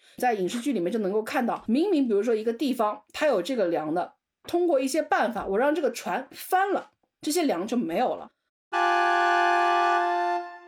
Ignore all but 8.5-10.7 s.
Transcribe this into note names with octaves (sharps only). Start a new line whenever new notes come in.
F4 G4 G#5 A5 F#6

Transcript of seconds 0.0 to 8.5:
在影视剧里面就能够看到，明明比如说一个地方它有这个粮的，通过一些办法，我让这个船翻了，这些粮就没有了，